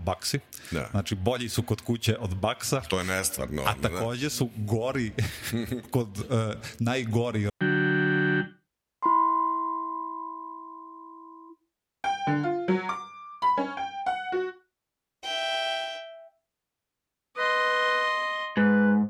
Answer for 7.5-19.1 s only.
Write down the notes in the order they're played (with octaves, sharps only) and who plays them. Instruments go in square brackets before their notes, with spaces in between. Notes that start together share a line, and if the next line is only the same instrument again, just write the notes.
[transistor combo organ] D3 F#3 G5
[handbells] E4 B5 C6
[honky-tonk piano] G5
D3
F4
F#3
D6
B5
C#4
G5
F#5
F#4
[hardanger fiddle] E5 G5
[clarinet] B4 [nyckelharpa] D#5 C6
[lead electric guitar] G#2 [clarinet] B4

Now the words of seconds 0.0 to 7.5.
da. Baxi. Da. Znači, bolji su kod kuće od Baksa. To je nestvarno. A takođe su gori kod uh, najgori